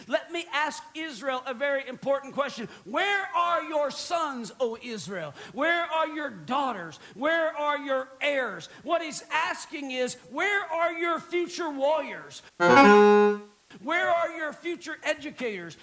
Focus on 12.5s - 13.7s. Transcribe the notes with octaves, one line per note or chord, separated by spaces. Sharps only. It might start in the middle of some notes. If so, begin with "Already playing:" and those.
F3
B2
C#4
G#3